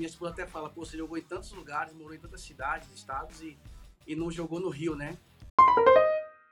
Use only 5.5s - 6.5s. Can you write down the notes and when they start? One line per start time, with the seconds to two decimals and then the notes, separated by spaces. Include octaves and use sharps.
5.59 C6
5.68 B5
5.77 A#4
5.86 C5
5.96 D#5